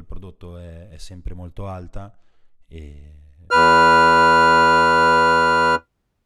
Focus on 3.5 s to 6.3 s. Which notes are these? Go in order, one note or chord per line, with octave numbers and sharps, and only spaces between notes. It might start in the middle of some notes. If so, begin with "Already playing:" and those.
E2 B4 F6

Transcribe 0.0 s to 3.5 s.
prodotto è, è sempre molto alta e